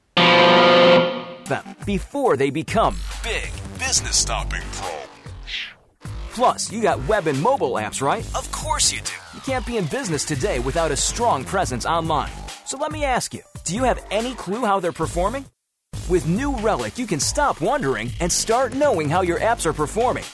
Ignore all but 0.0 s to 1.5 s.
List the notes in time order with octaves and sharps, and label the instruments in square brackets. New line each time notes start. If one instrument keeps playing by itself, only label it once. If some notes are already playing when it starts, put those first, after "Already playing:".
[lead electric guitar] B2 F3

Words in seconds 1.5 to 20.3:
them before they become big business stopping problems. Plus, you got web and mobile apps, right? Of course you do. You can't be in business today without a strong presence online. So let me ask you, do you have any clue how they're performing? With New Relic, you can stop wondering and start knowing how your apps are performing